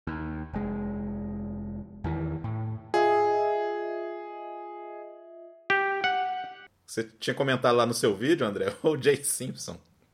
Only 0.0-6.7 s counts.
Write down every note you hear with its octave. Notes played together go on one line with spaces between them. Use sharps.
D#2
F1 G#3
E2 D#3 E3
A2
F4 G#4 D#5 E5
G4
F#5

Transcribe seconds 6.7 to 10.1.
Você tinha comentado lá no seu vídeo, André, ou Jay Simpson.